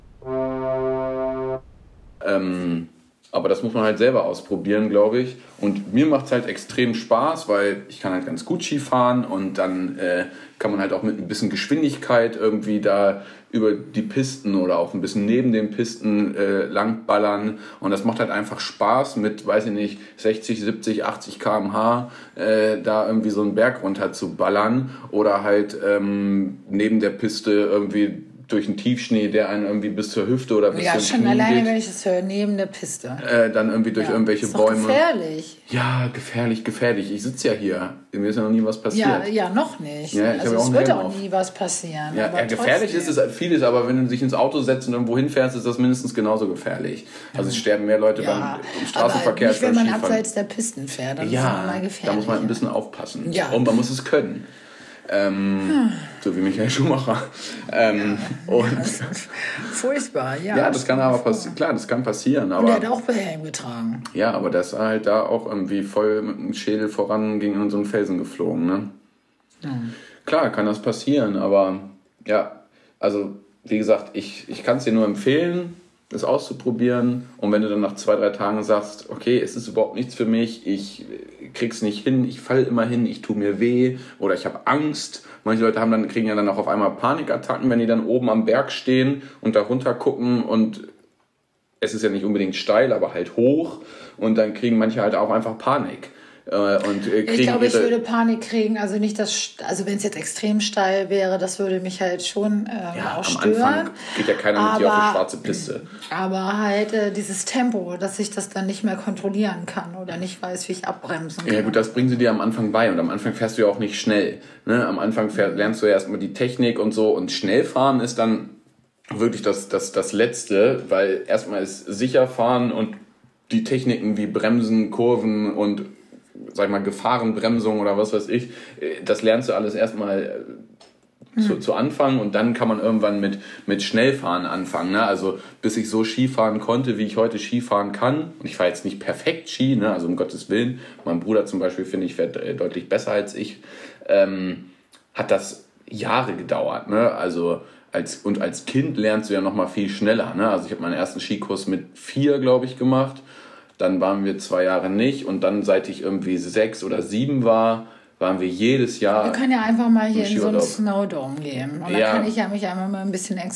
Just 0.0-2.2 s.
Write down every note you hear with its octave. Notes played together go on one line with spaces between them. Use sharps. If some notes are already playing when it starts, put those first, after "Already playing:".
C3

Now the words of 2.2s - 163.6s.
Ähm, aber das muss man halt selber ausprobieren, glaube ich. Und mir macht es halt extrem Spaß, weil ich kann halt ganz gut Ski fahren und dann äh, kann man halt auch mit ein bisschen Geschwindigkeit irgendwie da über die Pisten oder auch ein bisschen neben den Pisten äh, langballern. Und das macht halt einfach Spaß mit, weiß ich nicht, 60, 70, 80 km/h äh, da irgendwie so einen Berg runter zu ballern oder halt ähm, neben der Piste irgendwie durch einen Tiefschnee, der einen irgendwie bis zur Hüfte oder bis Ja, zum schon Knie alleine, geht, wenn ich das höre, neben der Piste. äh, dann irgendwie durch Ja, irgendwelche ist Bäume. gefährlich. Ja, gefährlich, gefährlich. Ich sitze ja hier. Mir ist ja noch nie was passiert. Ja, ja, noch nicht. Ja, also es wird auch nie was passieren. Ja, ja, gefährlich trotzdem. ist es vieles, aber wenn du dich ins Auto setzt und irgendwo hinfährst, ist das mindestens genauso gefährlich. Also es sterben mehr Leute Ja, beim im Straßenverkehr aber nicht, wenn man Skifahren. abseits der Pisten fährt. Dann ist es Ja, immer gefährlich. da muss man ein bisschen aufpassen. Ja. Und man muss es können. Ähm, So wie Michael Schumacher. Ähm, und Furchtbar, ja. ja, das kann aber passieren. Klar, das kann passieren. Und er Aber hat auch Helm getragen. ja, aber der ist halt da auch irgendwie voll mit dem Schädel voran gegen so einen Felsen geflogen. Ne? Klar, kann das passieren, aber ja, also wie gesagt, ich, ich kann es dir nur empfehlen, das auszuprobieren. Und wenn du dann nach zwei, drei Tagen sagst, okay, es ist überhaupt nichts für mich, ich krieg's nicht hin, ich falle immer hin, ich tu mir weh oder ich habe Angst. Manche Leute haben dann, kriegen ja dann auch auf einmal Panikattacken, wenn die dann oben am Berg stehen und da runter gucken und es ist ja nicht unbedingt steil, aber halt hoch und dann kriegen manche halt auch einfach Panik. Äh, und äh, kriegen Ich glaube, ich würde Panik kriegen. Also nicht das, also wenn es jetzt extrem steil wäre, das würde mich halt schon ähm, ja, auch am stören. Anfang geht ja keiner mit dir auf Aber- die schwarze Piste. Aber halt äh, dieses Tempo, dass ich das dann nicht mehr kontrollieren kann oder nicht weiß, wie ich abbremsen kann. Ja gut, das bringen sie dir am Anfang bei und am Anfang fährst du ja auch nicht schnell. Ne? Am Anfang fähr, lernst du ja erstmal die Technik und so und schnell fahren ist dann wirklich das, das, das Letzte, weil erstmal ist sicher fahren und die Techniken wie Bremsen, Kurven und sag ich mal Gefahrenbremsung oder was weiß ich, äh, das lernst du alles erstmal äh, zu, zu Anfang und dann kann man irgendwann mit, mit Schnellfahren anfangen. Ne? Also bis ich so Skifahren konnte, wie ich heute Skifahren kann. Und ich fahre jetzt nicht perfekt Ski, ne? also um Gottes Willen. Mein Bruder zum Beispiel, finde ich, fährt äh, deutlich besser als ich. Ähm, hat das Jahre gedauert. Ne? Also als, und als Kind lernst du ja noch mal viel schneller. Ne? Also ich habe meinen ersten Skikurs mit vier, glaube ich, gemacht. Dann waren wir zwei Jahre nicht und dann, seit ich irgendwie sechs oder sieben war, waren wir jedes Jahr. Wir können ja einfach mal hier in so einen. Snowdome gehen. Und dann Ja. kann ich ja mich einmal mal ein bisschen